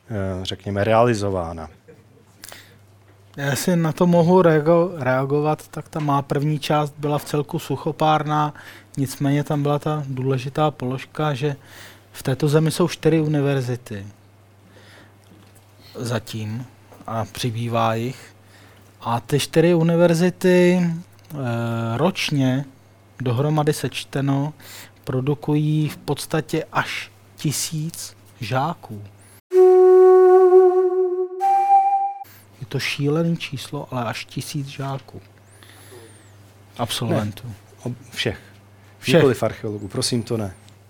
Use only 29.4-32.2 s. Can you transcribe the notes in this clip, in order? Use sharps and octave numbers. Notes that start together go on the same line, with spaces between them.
F#4
G5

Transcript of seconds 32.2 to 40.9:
Je to šílený číslo, ale až tisíc žáků. Absolventů. Ne, všech. Všech. Nikoliv archeologů, prosím to ne.